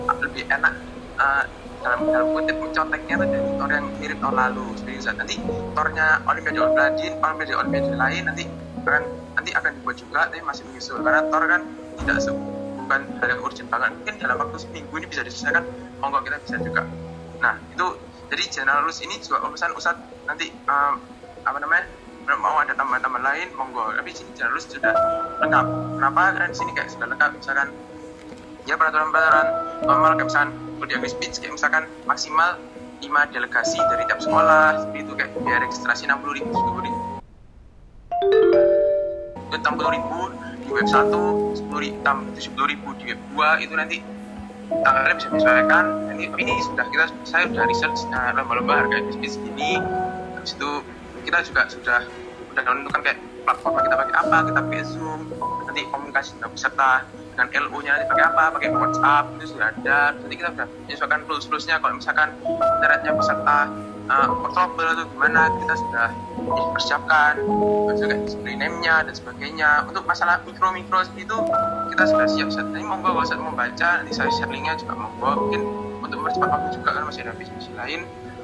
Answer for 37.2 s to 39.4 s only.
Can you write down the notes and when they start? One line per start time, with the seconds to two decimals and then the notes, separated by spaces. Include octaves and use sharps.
38.12 F5
38.22 G4
38.32 A4
38.43 F4
38.53 D5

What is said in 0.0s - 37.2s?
lebih enak uh, dalam dalam kutip menconteknya itu dari tor yang mirip tahun lalu. Itu nanti tornya Olimpiade Olimpiade Olimpiade Olimpiade lain nanti akan nanti akan dibuat juga tapi masih menyusul. Karena tor kan tidak se bukan hal yang urgent banget. Mungkin dalam waktu seminggu ini bisa diselesaikan monggo kita bisa juga. Nah itu jadi general rules ini juga urusan usat nanti um, apa namanya mau ada tambahan-tambahan lain monggo. Tapi sini jalur sudah lengkap. Kenapa? Di sini kayak sudah lengkap. Misalkan ya peraturan-peraturan normal kayak misalkan kalau di Speech kayak misalkan maksimal 5 delegasi dari tiap sekolah seperti itu kayak biaya registrasi 60 ribu 10 ribu